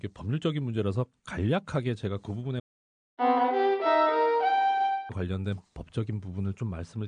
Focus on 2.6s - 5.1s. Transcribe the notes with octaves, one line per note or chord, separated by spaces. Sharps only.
B3 C4
G4
D#4 E5
A#4
G5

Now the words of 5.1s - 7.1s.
관련된 법적인 부분을 좀 말씀을